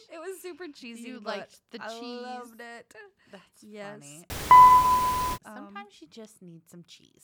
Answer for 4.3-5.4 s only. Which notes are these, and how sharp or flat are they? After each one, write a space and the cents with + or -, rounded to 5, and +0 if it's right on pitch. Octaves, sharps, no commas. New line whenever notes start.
B5 +25